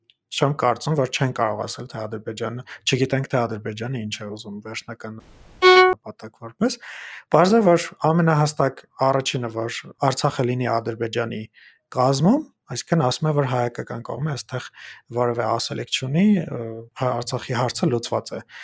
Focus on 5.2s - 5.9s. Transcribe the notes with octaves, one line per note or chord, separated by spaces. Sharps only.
F#4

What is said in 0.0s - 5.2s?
Չեմ կարծում, որ չեն կարող ասել թե Ադրբեջանը, չգիտենք թե Ադրբեջանը ինչ է ուզում վերջնական